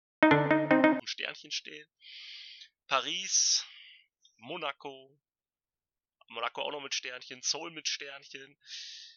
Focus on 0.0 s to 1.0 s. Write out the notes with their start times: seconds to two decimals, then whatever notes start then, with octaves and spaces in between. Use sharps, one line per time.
0.23 D#4
0.31 D3 D4
0.51 D#4
0.71 C4 D#4
0.84 D#4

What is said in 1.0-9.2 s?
ein Sternchen steht. Paris, Monaco, Monaco auch noch mit Sternchen, Seoul mit Sternchen.